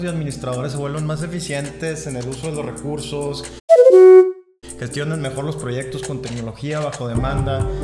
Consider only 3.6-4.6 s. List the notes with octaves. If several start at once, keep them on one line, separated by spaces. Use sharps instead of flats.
E5
B4
C5
F#4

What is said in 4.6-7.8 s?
gestionen mejor los proyectos con tecnología bajo demanda